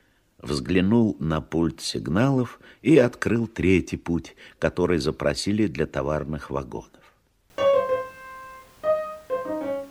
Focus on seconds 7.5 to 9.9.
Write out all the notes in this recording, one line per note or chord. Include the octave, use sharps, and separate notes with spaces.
C#5
C5
C5
D#5
C5
D#4
C#4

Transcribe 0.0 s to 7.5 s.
взглянул на пульт сигналов и открыл третий путь, который запросили для товарных вагонов.